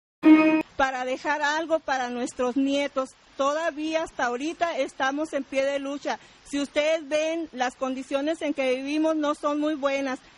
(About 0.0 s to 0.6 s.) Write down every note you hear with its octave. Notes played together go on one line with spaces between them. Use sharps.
D#4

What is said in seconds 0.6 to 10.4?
para dejar algo para nuestros nietos. Todavía hasta ahorita estamos en pie de lucha. Si ustedes ven, las condiciones en que vivimos no son muy buenas,